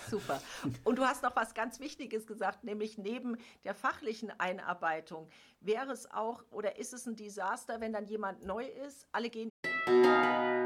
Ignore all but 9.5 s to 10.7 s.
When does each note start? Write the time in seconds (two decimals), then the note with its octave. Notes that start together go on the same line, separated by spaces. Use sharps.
9.64 E5
9.87 B2
10.03 D#4 F5 G#5
10.23 B4